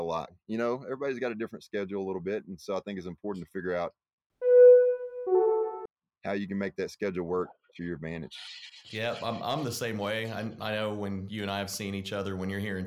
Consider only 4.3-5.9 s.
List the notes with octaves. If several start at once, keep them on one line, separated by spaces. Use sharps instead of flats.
B4
F#4
A4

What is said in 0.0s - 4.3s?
a lot. You know, everybody's got a different schedule a little bit. And so I think it's important to figure out